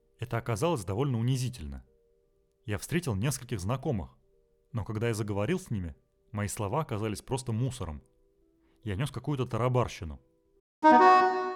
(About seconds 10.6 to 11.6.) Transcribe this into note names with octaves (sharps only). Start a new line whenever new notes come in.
D#4
B3
F#4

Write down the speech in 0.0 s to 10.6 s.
это оказалось довольно унизительно. Я встретил нескольких знакомых, но когда я заговорил с ними, мои слова оказались просто мусором. Я нес какую-то тарабарщину–